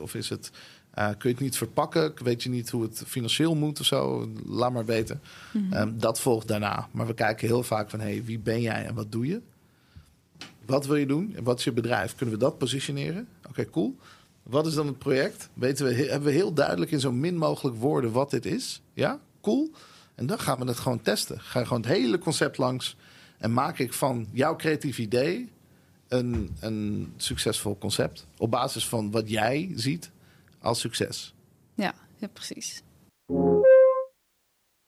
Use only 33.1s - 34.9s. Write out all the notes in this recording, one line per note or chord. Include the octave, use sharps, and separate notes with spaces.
F2 C#3 F3 G#4
C5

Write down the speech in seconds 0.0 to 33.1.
Of is het, eh, kun je het niet verpakken? Weet je niet hoe het financieel moet of zo? Laat maar weten. Ehm, dat volgt daarna. Maar we kijken heel vaak van hey, wie ben jij en wat doe je? Wat wil je doen? En Wat is je bedrijf? Kunnen we dat positioneren? Oké, cool. Wat is dan het project? Weten we, hebben we heel duidelijk in zo min mogelijk woorden wat dit is? Ja, cool. En dan gaan we het gewoon testen. Ga je gewoon het hele concept langs. En maak ik van jouw creatief idee een, een succesvol concept. Op basis van wat jij ziet als succes. Ja, ja precies.